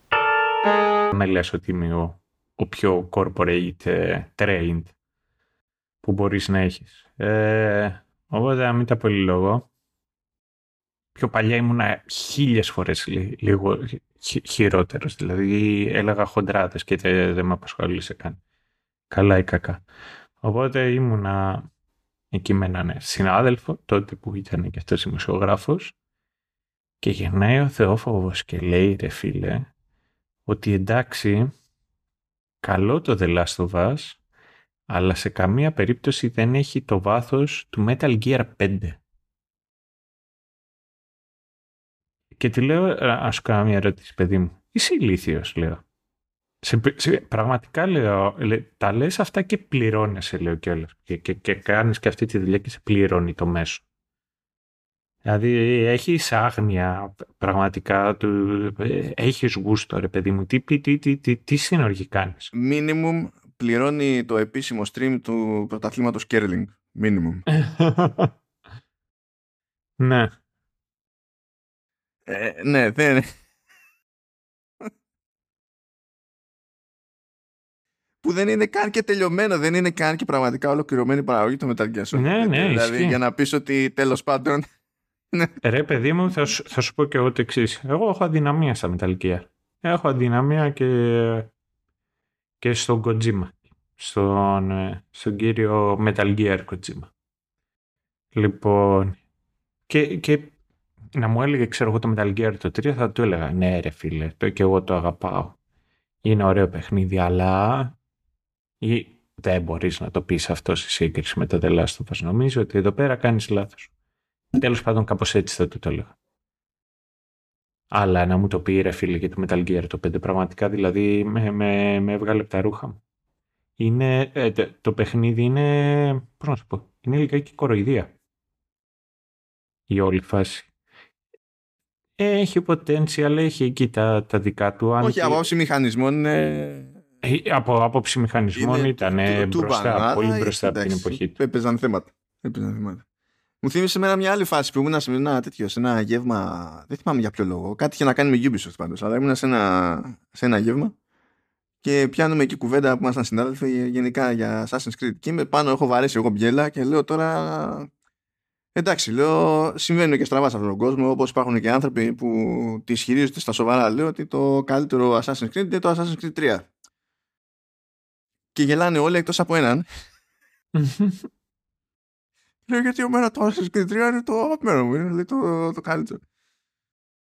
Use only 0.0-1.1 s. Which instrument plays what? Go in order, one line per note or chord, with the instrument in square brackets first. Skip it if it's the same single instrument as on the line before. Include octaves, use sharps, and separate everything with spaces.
[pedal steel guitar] A4 A#4 D5
[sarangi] G#3